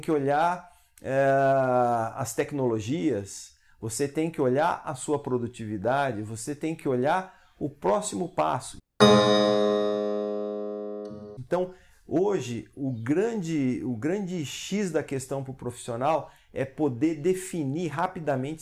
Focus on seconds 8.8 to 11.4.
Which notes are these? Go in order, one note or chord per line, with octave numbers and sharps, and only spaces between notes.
G#2 D#6